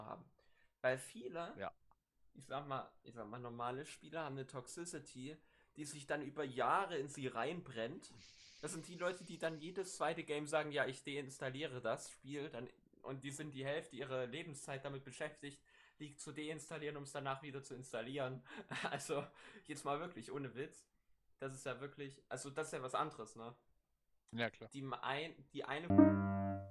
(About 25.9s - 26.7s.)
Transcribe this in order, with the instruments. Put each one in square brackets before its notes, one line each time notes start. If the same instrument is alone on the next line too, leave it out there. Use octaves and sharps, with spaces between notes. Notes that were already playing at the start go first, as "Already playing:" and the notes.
Already playing: [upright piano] G2
D#4